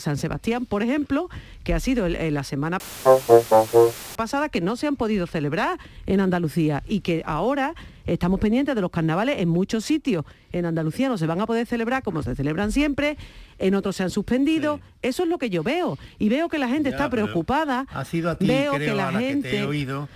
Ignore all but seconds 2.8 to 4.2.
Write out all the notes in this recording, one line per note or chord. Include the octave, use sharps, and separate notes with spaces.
C3
A#2
A2
A#2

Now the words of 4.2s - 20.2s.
pasada que no se han podido celebrar en Andalucía. Y que ahora estamos pendientes de los carnavales en muchos sitios. En Andalucía no se van a poder celebrar como se celebran siempre, en otros se han suspendido. Eso es lo que yo veo. Y veo que la gente está preocupada. Ha sido a ti, veo que la gente he oído